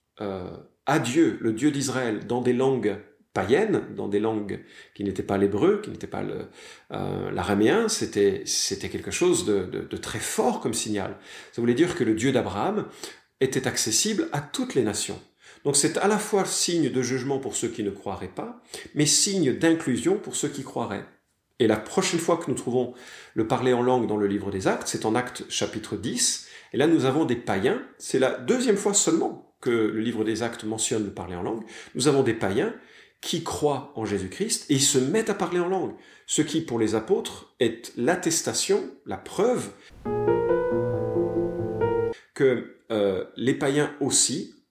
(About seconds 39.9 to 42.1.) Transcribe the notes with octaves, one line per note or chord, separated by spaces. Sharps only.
A#2 G#4
F3 A#4
F3 B4
A#2
A2
F3
F3
A2
A2 A#4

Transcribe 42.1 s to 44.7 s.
que euh, les païens aussi